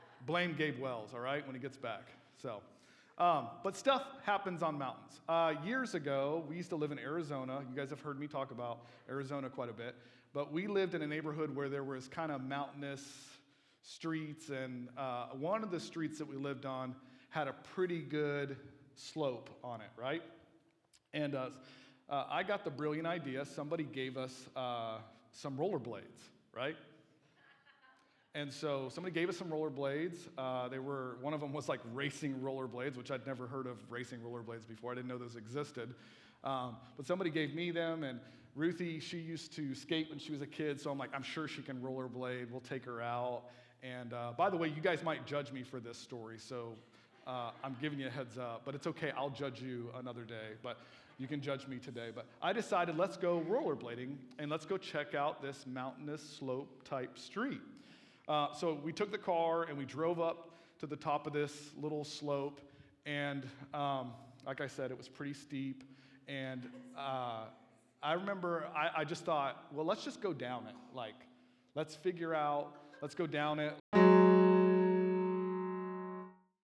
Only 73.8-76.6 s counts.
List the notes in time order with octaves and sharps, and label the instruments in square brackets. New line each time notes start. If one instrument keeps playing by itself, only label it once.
[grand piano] F#3 G#3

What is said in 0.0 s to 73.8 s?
blame Gabe Wells, all right, when he gets back. So. Um, but stuff happens on mountains. Uh, years ago, we used to live in Arizona. You guys have heard me talk about Arizona quite a bit. But we lived in a neighborhood where there was kind of mountainous streets, and uh, one of the streets that we lived on had a pretty good slope on it, right? And uh, uh I got the brilliant idea. Somebody gave us uh, some rollerblades, right? And so somebody gave us some rollerblades. Uh, they were one of them was like racing rollerblades, which I'd never heard of racing rollerblades before. I didn't know those existed. Um, but somebody gave me them, and Ruthie, she used to skate when she was a kid, so I'm like, I'm sure she can rollerblade. We'll take her out. And uh, by the way, you guys might judge me for this story, so uh, I'm giving you a heads up. But it's okay, I'll judge you another day. But you can judge me today. But I decided let's go rollerblading and let's go check out this mountainous slope type street. Uh, so we took the car and we drove up to the top of this little slope. And um, like I said, it was pretty steep. And uh, I remember I, I just thought, well, let's just go down it. Like, let's figure out, let's go down it.